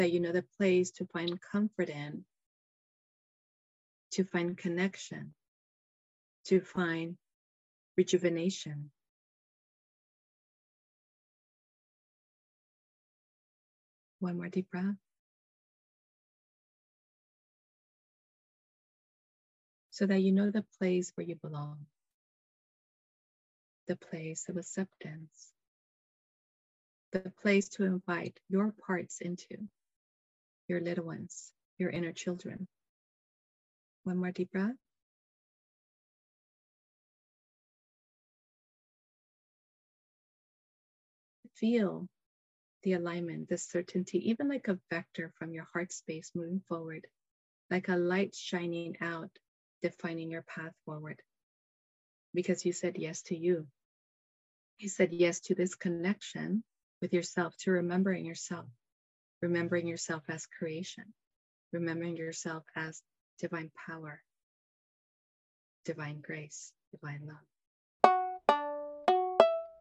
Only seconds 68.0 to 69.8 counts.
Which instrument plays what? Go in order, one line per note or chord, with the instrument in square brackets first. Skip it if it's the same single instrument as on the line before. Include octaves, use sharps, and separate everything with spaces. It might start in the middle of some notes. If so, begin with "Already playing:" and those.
[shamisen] F#4
D4
F#4
E5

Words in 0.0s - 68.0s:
that you know the place to find comfort in, to find connection, to find rejuvenation. One more deep breath. So that you know the place where you belong, the place of acceptance, the place to invite your parts into, your little ones, your inner children. One more deep breath. feel the alignment, the certainty, even like a vector from your heart space moving forward, like a light shining out, defining your path forward. Because you said yes to you. You said yes to this connection with yourself, to remembering yourself, remembering yourself as creation, remembering yourself as divine power, divine grace, divine love.